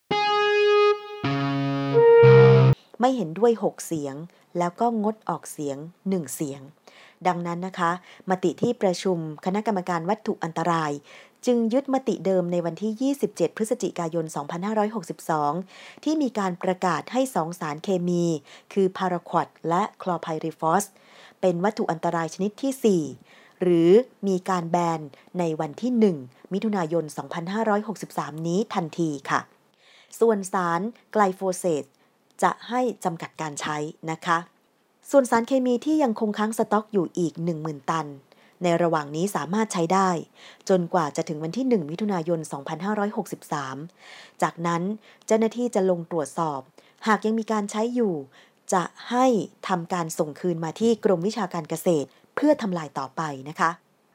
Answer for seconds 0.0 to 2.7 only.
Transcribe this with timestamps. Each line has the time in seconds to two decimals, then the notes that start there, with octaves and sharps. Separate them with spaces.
0.11 G#4
1.24 C#3
1.92 A#4
2.24 C2